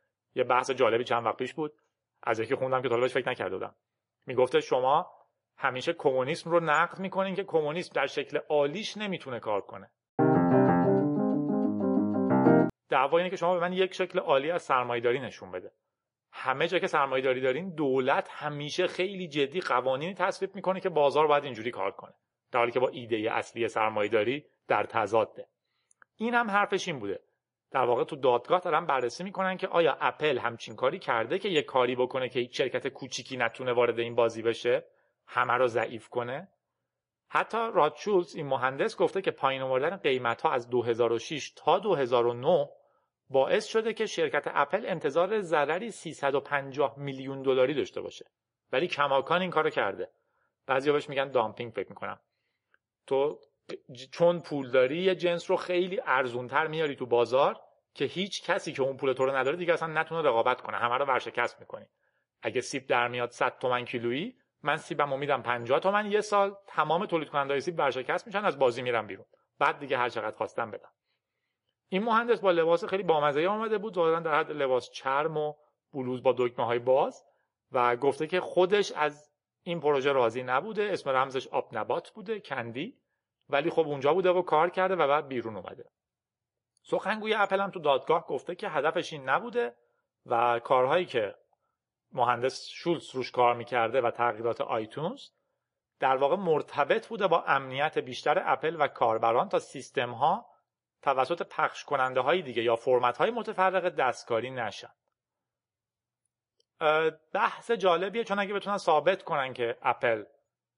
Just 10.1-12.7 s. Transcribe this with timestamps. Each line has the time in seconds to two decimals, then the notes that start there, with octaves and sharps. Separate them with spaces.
10.19 C3 D#3
10.35 F2
10.51 C3 G3 D4
10.68 F2
10.83 C3 G3 D4
11.00 D3
11.16 G#3 C4
11.32 D3
11.48 G#3 C4
11.65 G#2
11.80 G3 C4
11.97 G#2
12.14 G3 C4
12.30 C2
12.45 C3 F3 A#3 D#4